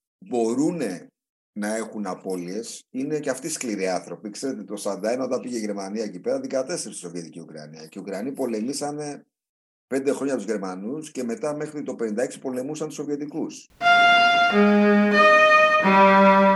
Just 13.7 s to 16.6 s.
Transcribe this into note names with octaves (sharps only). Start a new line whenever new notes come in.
F5
G#3
D#5
G3